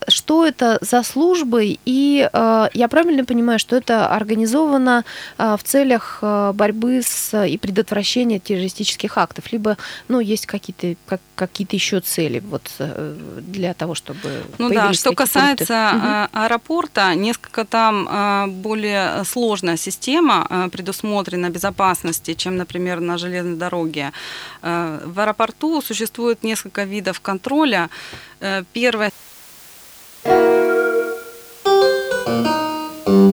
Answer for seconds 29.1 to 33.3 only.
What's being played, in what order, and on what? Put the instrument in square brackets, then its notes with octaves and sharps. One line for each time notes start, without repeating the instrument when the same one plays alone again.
[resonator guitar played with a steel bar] A#3 E4 F#4 [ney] A#4
[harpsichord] G4
C5
B4
A#2
D#4
G2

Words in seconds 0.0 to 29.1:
что это за службы, и э, я правильно понимаю, что это организовано э, в целях э, борьбы с и предотвращения террористических актов, либо, ну, есть какие-то как, какие-то еще цели вот э, для того, чтобы Ну да, что такие касается? Мгм. э, аэропорта, несколько там э, более сложная система э, предусмотрена безопасности, чем, например, на железной дороге. В аэропорту существует несколько видов контроля. Э, Первое,